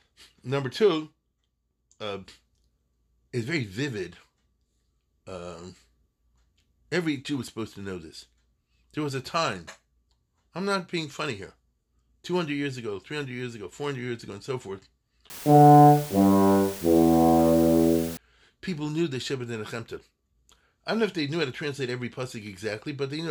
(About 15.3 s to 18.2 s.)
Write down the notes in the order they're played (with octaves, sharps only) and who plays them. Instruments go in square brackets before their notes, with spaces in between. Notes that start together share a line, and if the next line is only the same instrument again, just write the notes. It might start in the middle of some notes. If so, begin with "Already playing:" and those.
[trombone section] D3
G2
E2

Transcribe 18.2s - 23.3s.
people knew the Shabbat Nenechemta. I don't know if they knew how to translate every pasuk exactly, but they knew